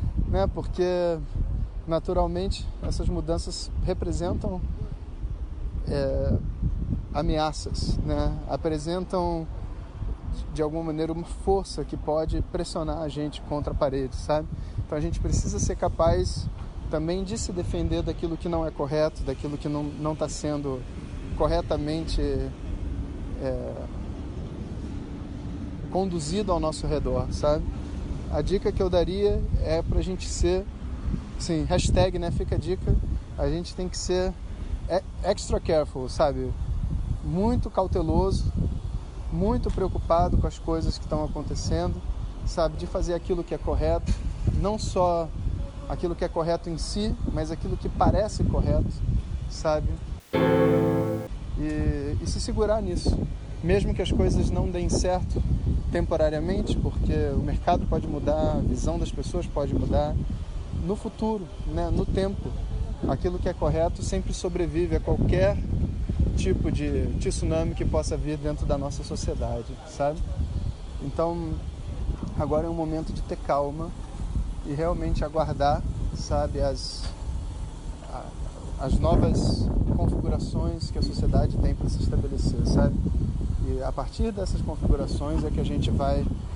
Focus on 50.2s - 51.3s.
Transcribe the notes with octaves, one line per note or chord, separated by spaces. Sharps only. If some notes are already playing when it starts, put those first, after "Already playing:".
D2 A2 E3 C4 F#4 A4